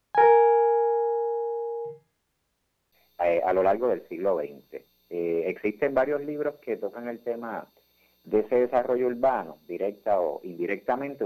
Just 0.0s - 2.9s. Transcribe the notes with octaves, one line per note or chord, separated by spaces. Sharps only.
A#4 G#5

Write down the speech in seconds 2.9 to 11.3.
eh, a lo largo del siglo XX. Eh, existen varios libros que tocan el tema de ese desarrollo urbano, directa o indirectamente.